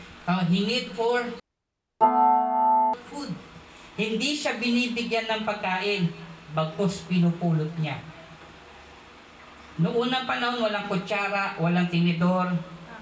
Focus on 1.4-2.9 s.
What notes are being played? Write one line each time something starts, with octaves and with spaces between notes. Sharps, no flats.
A3 B3 F5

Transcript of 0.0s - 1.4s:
Uh, he need for